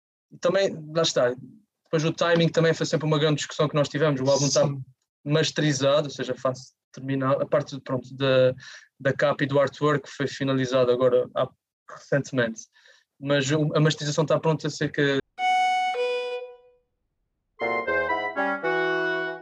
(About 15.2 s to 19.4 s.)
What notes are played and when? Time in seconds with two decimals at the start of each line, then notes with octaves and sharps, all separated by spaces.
15.39 F#5
15.96 B4
17.60 C2 A#2 F#4 A4 C6
17.87 E2 C5
18.09 G#2 E4 F#5 B5
18.37 G3 C#4
18.63 E3 F#4